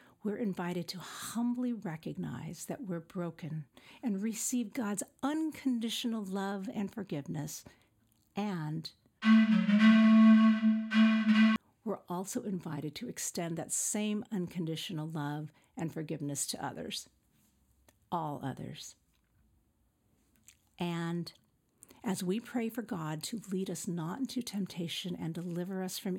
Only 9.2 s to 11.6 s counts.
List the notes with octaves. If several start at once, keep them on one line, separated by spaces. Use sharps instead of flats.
A3
F#3
G#3
A3
A3
G#3
A3